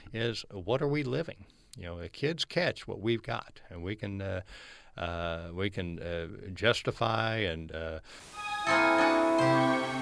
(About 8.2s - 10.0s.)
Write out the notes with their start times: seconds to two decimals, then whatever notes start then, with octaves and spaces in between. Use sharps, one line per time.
8.31 G#5 D#6
8.67 A#3 C4 E4 A4
8.96 C3 D4 F#4
9.38 C3 G4 C5 G5 C#6